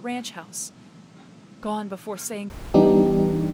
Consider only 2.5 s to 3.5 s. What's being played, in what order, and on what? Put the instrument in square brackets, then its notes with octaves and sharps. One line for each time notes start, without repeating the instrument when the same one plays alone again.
[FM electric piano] E3 G3 B3 D4 D#4 G4